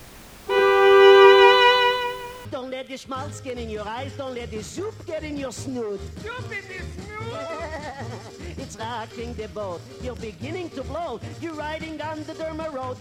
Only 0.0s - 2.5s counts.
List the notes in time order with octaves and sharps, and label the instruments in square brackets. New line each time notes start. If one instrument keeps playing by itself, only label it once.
[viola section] G4 [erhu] B4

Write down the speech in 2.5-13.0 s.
Don't let the schmaltz get in your eyes. Don't let the soup get in your snoot. Soup in the snoot. it's rocking the boat. You're beginning to blow. You're riding down the Derma Road.